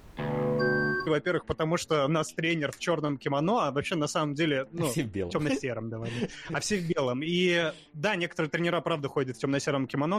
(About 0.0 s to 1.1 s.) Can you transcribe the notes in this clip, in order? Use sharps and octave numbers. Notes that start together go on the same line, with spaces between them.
D2 B2 B4
F#4 G6